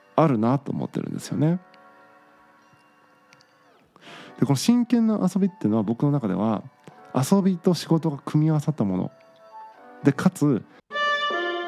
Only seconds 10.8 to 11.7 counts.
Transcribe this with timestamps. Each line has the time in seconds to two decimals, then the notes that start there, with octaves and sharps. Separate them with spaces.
10.92 D5
11.33 F4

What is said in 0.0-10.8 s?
あるなと思ってるんですよね。でこの真剣な遊びっていうのは僕の中では遊びと仕事が組み合わさったものでかつ